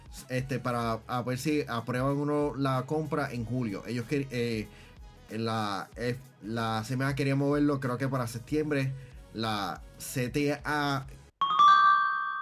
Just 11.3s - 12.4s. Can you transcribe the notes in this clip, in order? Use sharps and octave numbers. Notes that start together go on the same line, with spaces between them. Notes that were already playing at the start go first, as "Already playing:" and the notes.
C#6
D#6
D6
G6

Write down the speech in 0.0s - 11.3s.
este, para ver si aprueban uno la compra en julio. Ellos que eh, la, eh, la CMA quería moverlo, creo que para septiembre. La CTA,